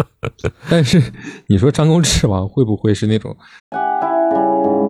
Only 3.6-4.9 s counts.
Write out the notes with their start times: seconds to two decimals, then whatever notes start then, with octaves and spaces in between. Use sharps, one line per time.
3.72 G4 F#5 G#5
4.01 E4 G#5
4.31 C#3 G3
4.64 G#2